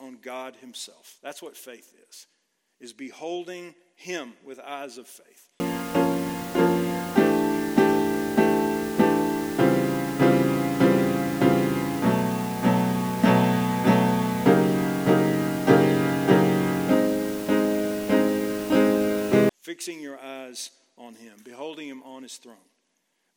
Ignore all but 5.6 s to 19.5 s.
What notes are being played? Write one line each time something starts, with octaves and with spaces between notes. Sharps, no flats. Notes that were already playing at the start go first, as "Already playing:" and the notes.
Already playing: F3 A#3 C#4 F4
F3 A#3 C#4 F4
F3 A#3 C#4 F4
E3 A3 D4 G4
E3 A3 D4 G4
E3 A3 D4 G4
E3 A3 D4 G4
C#3 E3 G3 C4 F4
C#3 E3 G3 C4 F4
C#3 E3 G3 C4 F4
C#3 E3 G3 C4 F4
B2 F#3 A3
B2 F#3 A3
B2 F#3 A3
B2 F#3 A3
C#3 F#3 A#3 D#4 G4
C#3 F#3 A#3 D#4 G4
C#3 F#3 A#3 D#4 G4
C#3 F#3 A#3 D#4 G4
G#3 C4 D#4
G#3 C4 D#4
G#3 C4 D#4
G#3 C4 D#4
C3 E3 G#3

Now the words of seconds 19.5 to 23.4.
fixing your eyes on Him, beholding Him on His throne,